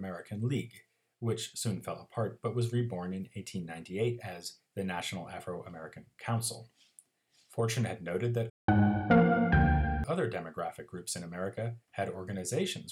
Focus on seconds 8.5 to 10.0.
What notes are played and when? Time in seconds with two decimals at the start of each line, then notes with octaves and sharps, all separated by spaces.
8.68 G#2 F#5
9.10 F3 A#3 F5
9.52 D2 G5